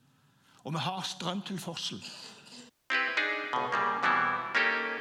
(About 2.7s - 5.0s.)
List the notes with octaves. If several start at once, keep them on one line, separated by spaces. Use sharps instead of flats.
C4 E4 G4 B4
D4 D#4 G#4
C#2 B2
C#3 G3 A#3
B2 E3 G3 B3 C4 E4
A#3 C#4 D#4 G4 A4